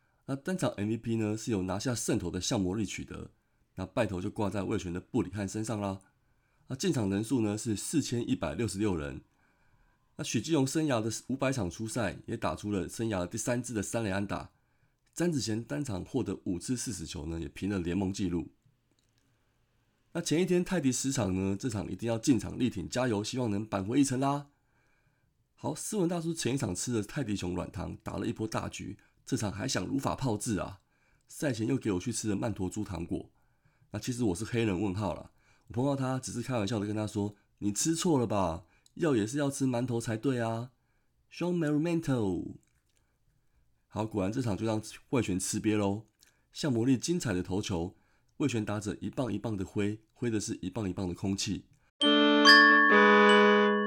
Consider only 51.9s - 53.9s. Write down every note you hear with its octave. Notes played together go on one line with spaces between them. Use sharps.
A3 D4 G7
C#6 G#6 A6
G#3 B4
F#7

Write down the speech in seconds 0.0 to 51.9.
那单场 MVP 呢，是由拿下胜投的向魔力取得。那败头就挂在魏权的布里汉身上啦。那进场人数呢是四千一百六十六人。那许继荣生涯的五百场初赛，也打出了生涯第三支的三连安打。詹子贤单场获得五次四十球呢，也平了联盟纪录。那前一天泰迪十场呢，这场一定要进场力挺加油，希望能扳回一城啦。好，斯文大叔前一场吃了泰迪熊软糖，打了一波大局，这场还想如法炮制啊？赛前又给我去吃了曼陀珠糖果。那其实我是黑人问号了，我碰到他只是开玩笑的跟他说：“你吃错了吧？”要也是要吃馒头才对啊，Show Merrimento。好，果然这场就让魏权吃瘪喽。像魔力精彩的投球，魏权打着一棒一棒的挥，挥的是一棒一棒的空气。